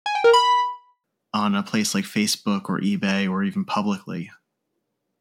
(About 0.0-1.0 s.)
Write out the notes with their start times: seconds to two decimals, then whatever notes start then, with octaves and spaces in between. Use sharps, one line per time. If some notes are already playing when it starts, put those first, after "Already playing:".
0.06 G#5
0.15 G5
0.24 A#4
0.33 B5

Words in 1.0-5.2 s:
on a place like Facebook or eBay or even publicly.